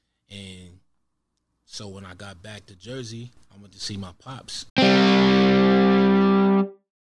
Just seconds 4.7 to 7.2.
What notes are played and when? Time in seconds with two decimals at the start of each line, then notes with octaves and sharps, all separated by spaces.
4.78 G3 C4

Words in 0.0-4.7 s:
and so when I got back to Jersey, I went to see my pops.